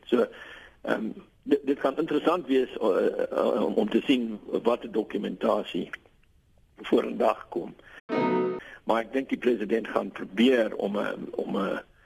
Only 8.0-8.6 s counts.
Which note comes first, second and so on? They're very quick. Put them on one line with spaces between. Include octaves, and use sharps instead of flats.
A3 D#4 B3 C#3 F#3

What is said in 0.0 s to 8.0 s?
Hmm. So ehm um, dit, dit kan interessant wees uh, uh, om, om te sien wat die dokumentasie voor 'n dag kom.